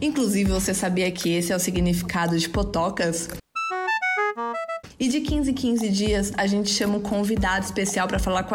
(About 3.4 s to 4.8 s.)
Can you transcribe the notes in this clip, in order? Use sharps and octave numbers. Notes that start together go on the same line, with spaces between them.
E6
F#4
A5
F#5
G#4
A#3
E5
E5